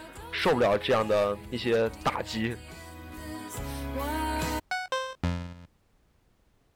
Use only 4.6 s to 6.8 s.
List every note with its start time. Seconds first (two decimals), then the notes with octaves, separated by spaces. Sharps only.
4.71 F#5
4.92 C5
5.24 F2